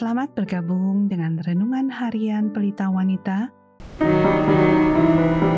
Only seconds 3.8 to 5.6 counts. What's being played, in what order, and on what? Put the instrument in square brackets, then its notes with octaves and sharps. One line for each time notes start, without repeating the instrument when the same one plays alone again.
[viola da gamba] D#3 F#3 [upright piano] D#4
[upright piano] G3
[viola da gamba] D#3 F#3 [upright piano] G3
[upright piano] D#4
[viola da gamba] C3 E3 [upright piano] E4
[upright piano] B4
G3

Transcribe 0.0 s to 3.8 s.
Selamat bergabung dengan Renungan Harian Pelita Wanita